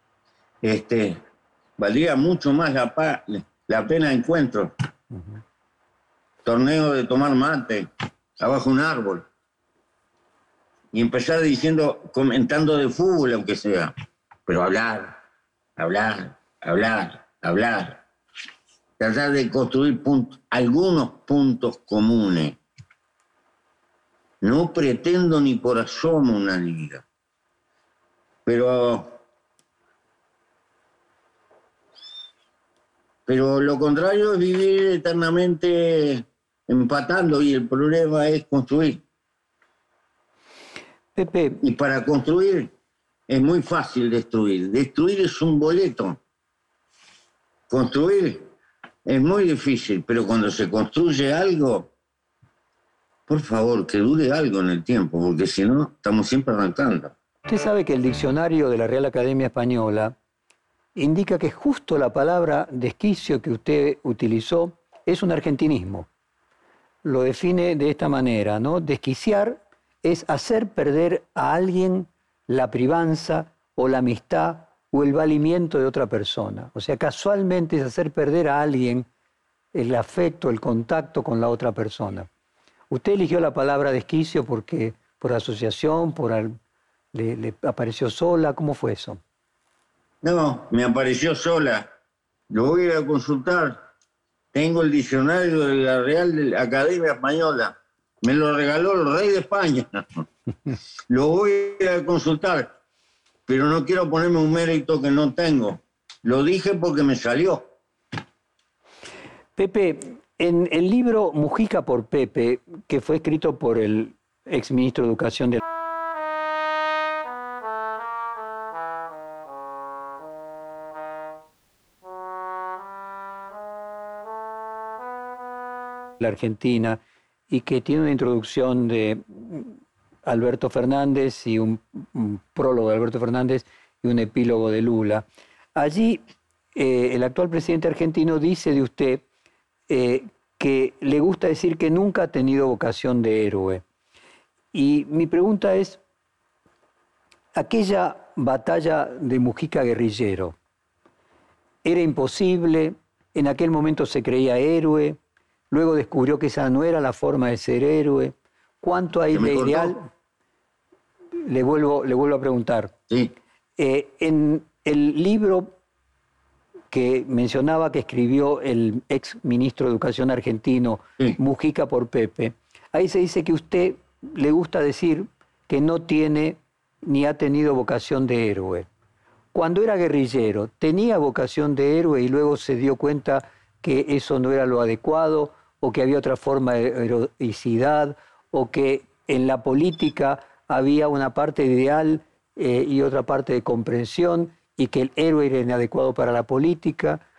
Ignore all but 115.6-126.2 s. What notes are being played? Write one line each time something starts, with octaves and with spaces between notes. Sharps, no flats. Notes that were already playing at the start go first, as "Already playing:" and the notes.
Already playing: E4
D#4
B3
A3
A#3
A3
E3
D#3
C#3
D#3
D#3
F#3
G3
G#3
A3
B3
B3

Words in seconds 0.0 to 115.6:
Este, valdría mucho más la, la pena encuentro. Torneo de tomar mate, abajo un árbol. Y empezar diciendo, comentando de fútbol, aunque sea. Pero hablar, hablar, hablar, hablar. Tratar de construir algunos puntos comunes. No pretendo ni por asomo una liga. Pero, pero lo contrario es vivir eternamente empatando y el problema es construir. Pepe. Y para construir es muy fácil destruir. Destruir es un boleto. Construir es muy difícil, pero cuando se construye algo, por favor, que dure algo en el tiempo, porque si no, estamos siempre arrancando. Usted sabe que el diccionario de la Real Academia Española indica que justo la palabra desquicio que usted utilizó es un argentinismo. Lo define de esta manera, ¿no? Desquiciar es hacer perder a alguien la privanza o la amistad o el valimiento de otra persona. O sea, casualmente es hacer perder a alguien el afecto, el contacto con la otra persona. Usted eligió la palabra desquicio porque por asociación, por, ¿Le, apareció sola? ¿Cómo fue eso? No, me apareció sola. Lo voy a consultar. Tengo el diccionario de la Real Academia Española. Me lo regaló el rey de España. lo voy a consultar. Pero no quiero ponerme un mérito que no tengo. Lo dije porque me salió. Pepe, en el libro Mujica por Pepe, que fue escrito por el exministro de Educación de